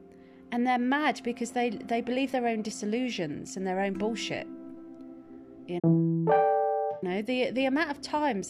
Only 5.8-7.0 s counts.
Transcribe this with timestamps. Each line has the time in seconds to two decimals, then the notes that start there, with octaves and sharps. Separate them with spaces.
5.84 E3
6.27 A4 D5 G5